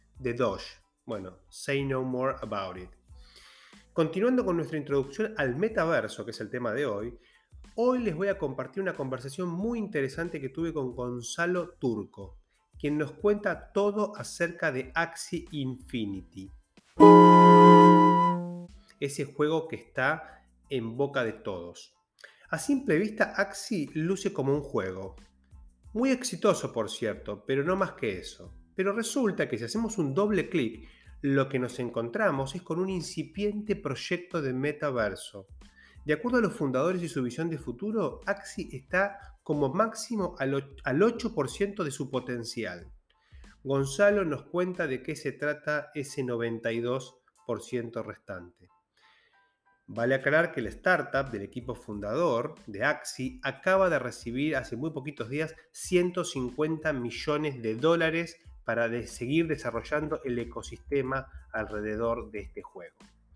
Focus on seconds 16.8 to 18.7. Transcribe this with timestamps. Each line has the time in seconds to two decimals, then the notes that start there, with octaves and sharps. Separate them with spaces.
17.00 F3 D#4 G#4 B5